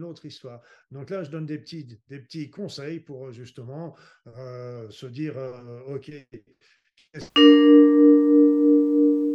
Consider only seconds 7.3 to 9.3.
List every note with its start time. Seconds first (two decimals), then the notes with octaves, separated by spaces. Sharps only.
7.36 D4 A#4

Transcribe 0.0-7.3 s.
autre histoire. Donc là, je donne des petits, des petits conseils pour justement se dire, OK, qu'est-ce